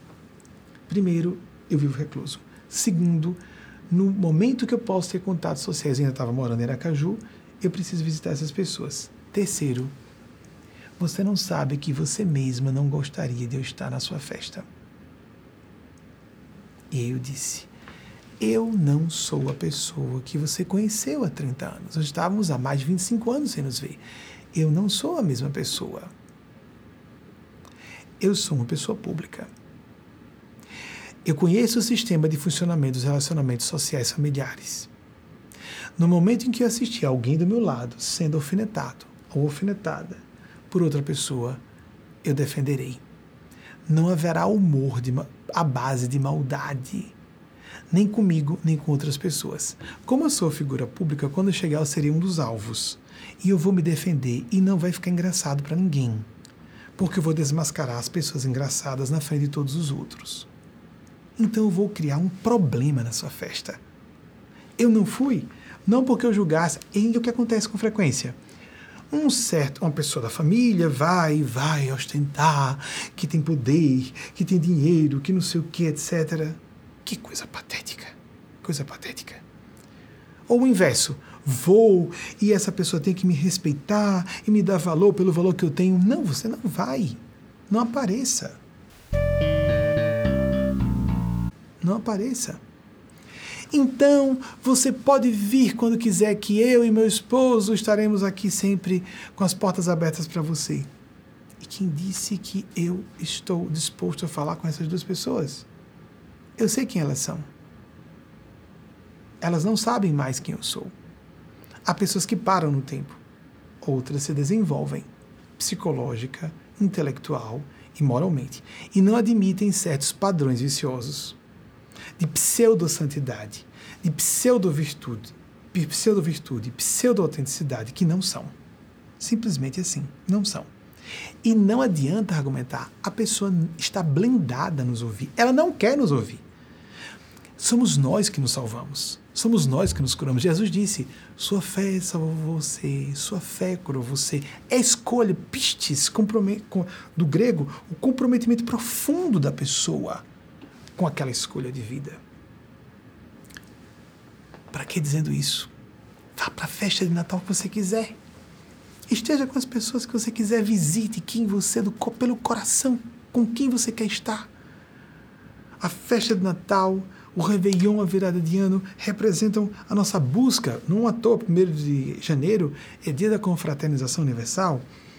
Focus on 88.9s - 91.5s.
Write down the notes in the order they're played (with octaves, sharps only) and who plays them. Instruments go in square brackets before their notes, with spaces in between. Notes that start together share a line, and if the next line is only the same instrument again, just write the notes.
[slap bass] F1 [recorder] D5
[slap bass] D#3
A2
A2
C2
C2
A#1
A#1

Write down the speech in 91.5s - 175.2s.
Não apareça. Então, você pode vir quando quiser, que eu e meu esposo estaremos aqui sempre com as portas abertas para você. E quem disse que eu estou disposto a falar com essas duas pessoas? Eu sei quem elas são. Elas não sabem mais quem eu sou. Há pessoas que param no tempo, outras se desenvolvem psicológica, intelectual e moralmente, e não admitem certos padrões viciosos de pseudo-santidade, de pseudo-virtude, pseudo-virtude, pseudo-autenticidade, que não são. Simplesmente assim, não são. E não adianta argumentar, a pessoa está blindada a nos ouvir, ela não quer nos ouvir. Somos nós que nos salvamos, somos nós que nos curamos. Jesus disse: Sua fé salvou você, sua fé curou você. É escolha, pistes, do grego, o comprometimento profundo da pessoa com aquela escolha de vida. Para que dizendo isso? Vá para a festa de Natal que você quiser. Esteja com as pessoas que você quiser, visite quem você, do, pelo coração, com quem você quer estar. A festa de Natal, o Réveillon, a virada de ano, representam a nossa busca, não à toa, 1 de janeiro é dia da confraternização universal,